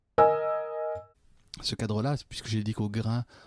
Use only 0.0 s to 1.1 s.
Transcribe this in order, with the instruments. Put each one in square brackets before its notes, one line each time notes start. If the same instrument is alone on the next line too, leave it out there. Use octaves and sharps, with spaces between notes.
[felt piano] A#4 D#5 G#5 E6